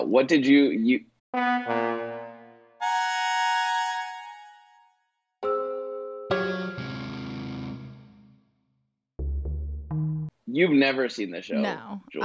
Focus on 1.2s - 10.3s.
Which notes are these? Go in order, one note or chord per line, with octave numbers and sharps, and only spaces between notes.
B3
A#2
F#5 G#5 A#5
C4 G#4 C5 E6
F3 F#3 G4 C#5 F6 G#6
C3 G#3
C#2
D2
D#3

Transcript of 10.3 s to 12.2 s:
you've never seen the show? No, Julie.